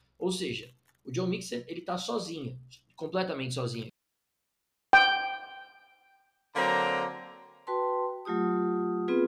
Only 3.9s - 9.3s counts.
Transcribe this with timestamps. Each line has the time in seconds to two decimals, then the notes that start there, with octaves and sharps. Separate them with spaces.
4.93 G5
6.56 D3 F#3 A#3 C4 A#5
7.67 F#4 B4 G5 A5 C6
8.25 F#3 A3 F4 G4 D#6
9.08 B3 C4 F4 G#4 B4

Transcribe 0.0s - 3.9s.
Ou seja, o Joe Mixon ele tá sozinho, completamente sozinho.